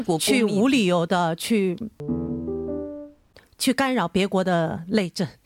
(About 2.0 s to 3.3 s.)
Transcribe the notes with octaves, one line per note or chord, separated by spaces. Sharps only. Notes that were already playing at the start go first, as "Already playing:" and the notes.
Already playing: D3
E2
E2
G4
D4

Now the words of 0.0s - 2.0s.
去无理由的去